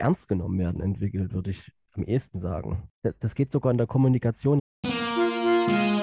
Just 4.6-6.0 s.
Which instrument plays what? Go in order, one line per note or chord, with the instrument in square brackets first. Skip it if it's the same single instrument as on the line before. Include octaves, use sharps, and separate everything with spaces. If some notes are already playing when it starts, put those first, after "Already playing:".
[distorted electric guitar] B3
A#3
[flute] F4
F4
[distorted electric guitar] G#3